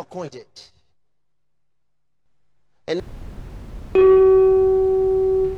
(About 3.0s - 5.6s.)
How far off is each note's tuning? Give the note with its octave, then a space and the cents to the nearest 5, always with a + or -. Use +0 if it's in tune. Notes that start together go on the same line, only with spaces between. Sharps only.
F#4 +45